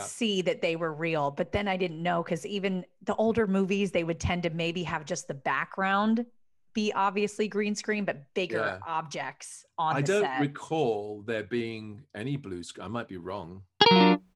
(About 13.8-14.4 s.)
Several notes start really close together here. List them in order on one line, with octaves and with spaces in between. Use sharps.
G#4 A#4 F#3 F4 D4